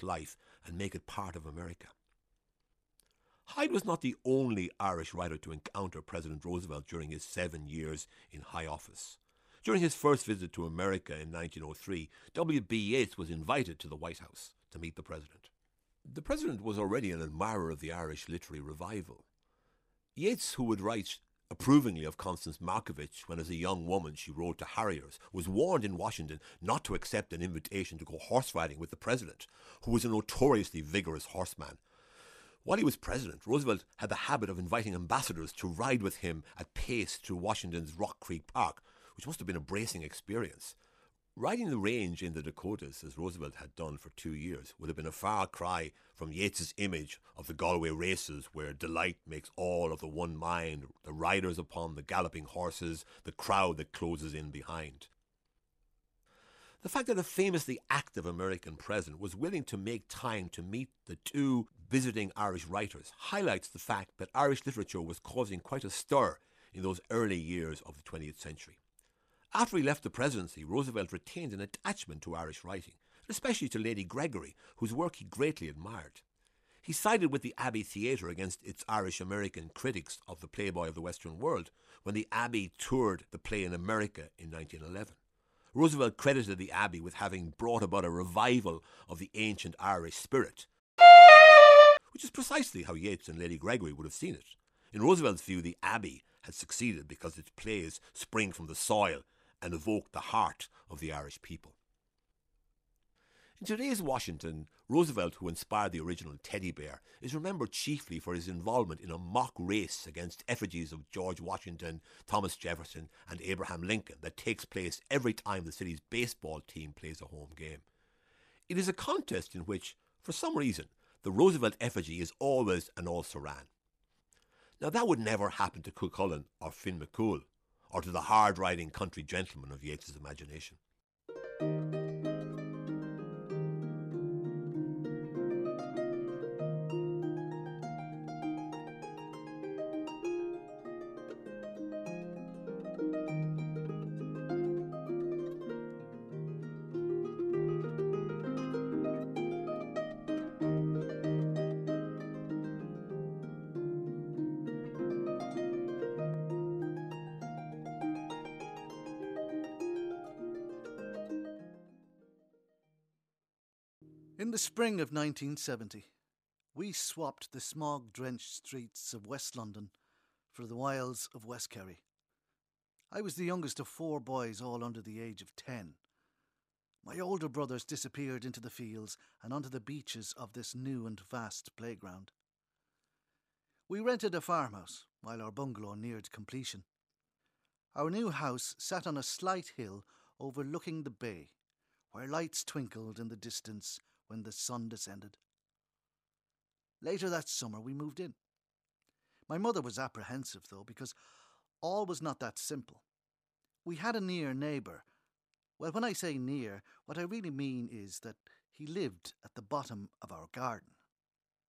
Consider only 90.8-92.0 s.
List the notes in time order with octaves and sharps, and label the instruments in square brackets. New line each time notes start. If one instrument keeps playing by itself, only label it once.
[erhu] F5
D#5
D5